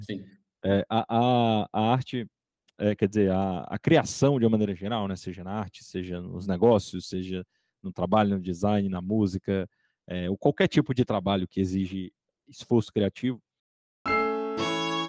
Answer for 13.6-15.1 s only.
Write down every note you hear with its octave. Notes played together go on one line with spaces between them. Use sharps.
A3 C#4 E6 C7
E3 E4 C#5 C#6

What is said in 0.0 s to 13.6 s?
Sim. É, a, a, a, arte, é, quer dizer, a, a, criação de uma maneira geral, né, seja na arte, seja nos negócios, seja no trabalho, no design, na música, é, ou qualquer tipo de trabalho que exige esforço criativo,